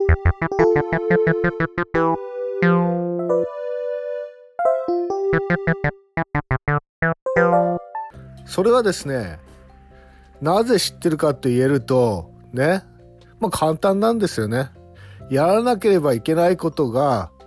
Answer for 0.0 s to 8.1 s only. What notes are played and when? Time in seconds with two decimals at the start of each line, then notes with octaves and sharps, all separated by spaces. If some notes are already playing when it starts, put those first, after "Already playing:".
Already playing: G4
0.09 E2
0.25 F2
0.42 E3
0.52 G4
0.59 E3 F4 A4
0.76 D3
0.92 E3
1.10 F3
1.27 E3
1.44 F3
1.60 E3
1.78 F3
1.94 E3 G4 B4
2.62 F3
3.19 E5
3.29 B4 D5
4.59 F5
4.65 C5 E5
4.88 F4
5.10 G4
5.33 E3
5.50 F3
5.67 E3
5.84 D3
6.17 E3
6.35 D3
6.51 C3
6.68 D3
7.02 E3
7.26 C5
7.36 F3 G4 B4
7.52 D5 F5
7.95 A5